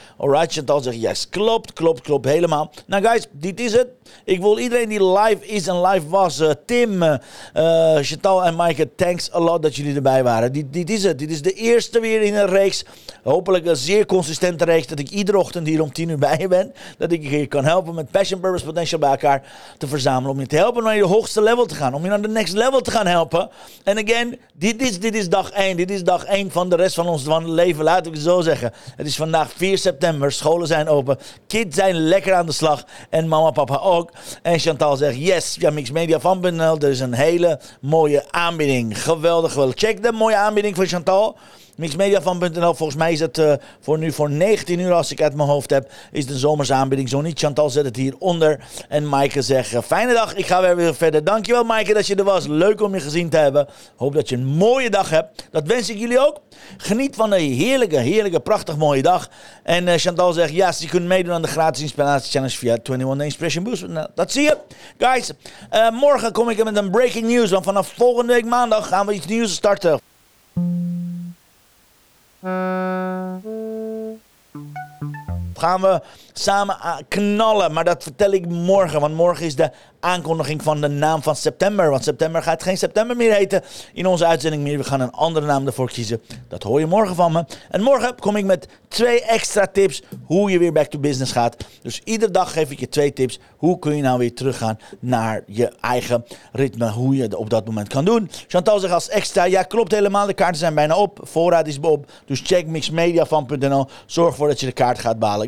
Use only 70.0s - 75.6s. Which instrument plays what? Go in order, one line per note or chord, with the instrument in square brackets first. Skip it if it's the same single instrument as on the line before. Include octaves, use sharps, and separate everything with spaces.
[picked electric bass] F3
[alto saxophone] F#3
A3
[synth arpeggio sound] D3
F#5
D3
A5
F2